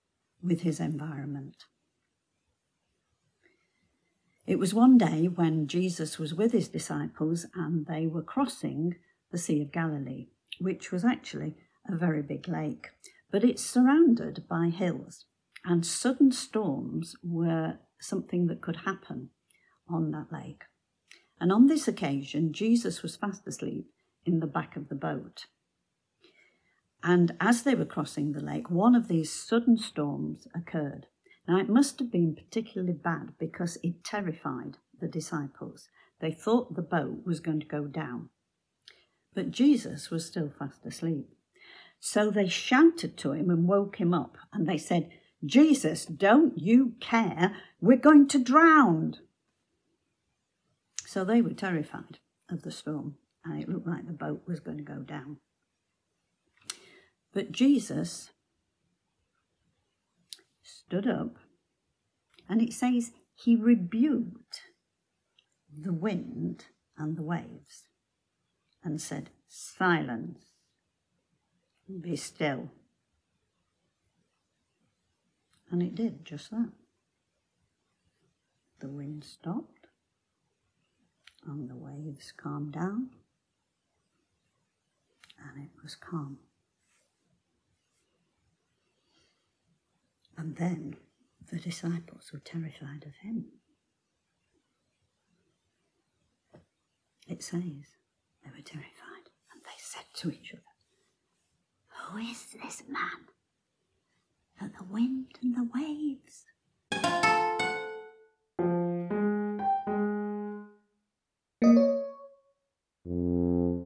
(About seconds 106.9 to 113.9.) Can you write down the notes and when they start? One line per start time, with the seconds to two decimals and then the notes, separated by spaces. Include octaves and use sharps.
106.92 G#5
107.04 F4
107.23 A4
107.59 F#5
108.59 F3
109.10 G#3
109.59 G5
109.87 G#3
111.62 A#3 D#5
111.77 C#5
113.06 F2